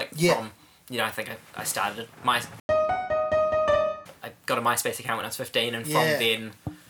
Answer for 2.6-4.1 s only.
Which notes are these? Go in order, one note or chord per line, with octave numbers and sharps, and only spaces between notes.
D#5
F#5
D#5
D#5
D#5
D5
D#5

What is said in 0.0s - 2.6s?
Like Yeah. from you know, I think I, I started my